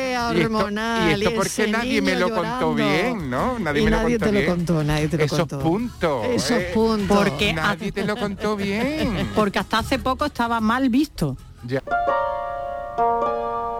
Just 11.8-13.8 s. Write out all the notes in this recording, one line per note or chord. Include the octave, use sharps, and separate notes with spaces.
D5 F5
C#5 D5 A#5 C6
A#3
D5 G#5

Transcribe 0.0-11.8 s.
Y esto, hormonal, y esto y porque nadie me lo contó bien, ¿no? Nadie Y me lo nadie contó te lo bien. contó, nadie te lo Esos contó. puntos. Esos eh, puntos. Porque Nadie te lo contó bien. Porque hasta hace poco estaba mal visto. Ya.